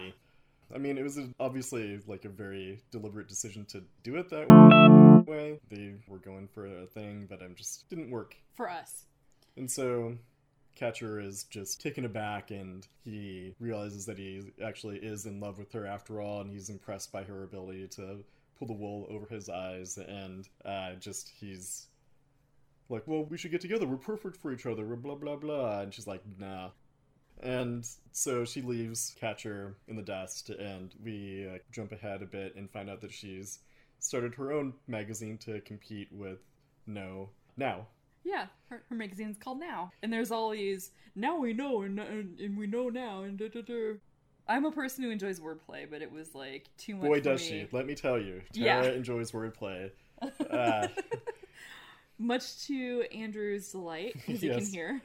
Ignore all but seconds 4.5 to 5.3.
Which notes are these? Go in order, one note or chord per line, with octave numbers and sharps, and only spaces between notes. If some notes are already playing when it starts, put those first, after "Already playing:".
Already playing: D3 F3 A3
E5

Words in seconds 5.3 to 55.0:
way. They were going for a thing, but it just didn't work. for us And so Catcher is just taken aback and he realizes that he actually is in love with her after all and he's impressed by her ability to pull the wool over his eyes and uh, just he's like, well, we should get together. We're perfect for each other. We're blah, blah, blah. And she's like, nah. And so she leaves Catcher in the dust, and we uh, jump ahead a bit and find out that she's started her own magazine to compete with No Now. Yeah, her, her magazine's called Now, and there's all these now we know and and, and we know now and da da da. I'm a person who enjoys wordplay, but it was like too much. Boy, does me. she! Let me tell you, Yeah. Tara enjoys wordplay. Uh, Much to Andrew's delight, as you can hear.